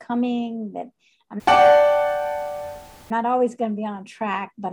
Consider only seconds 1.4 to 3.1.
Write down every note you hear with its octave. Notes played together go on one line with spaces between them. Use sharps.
D5 F#5 G5 A5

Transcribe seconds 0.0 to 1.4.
coming that i'm